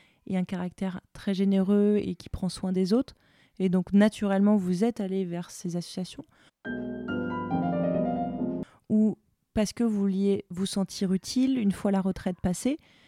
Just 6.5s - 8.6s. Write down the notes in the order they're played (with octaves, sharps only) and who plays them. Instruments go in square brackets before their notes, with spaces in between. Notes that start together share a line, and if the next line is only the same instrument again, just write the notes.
[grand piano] B1 B2 G#3 G6
G2 F3 B3 F6
B5
F1 F2 D#3 G5
F5
D5
D#5
C2 B2 G3 B3 D#5
F5
F5
C3 F3 G#3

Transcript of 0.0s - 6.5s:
et un caractère très généreux et qui prend soin des autres, et donc naturellement vous êtes allé vers ces associations,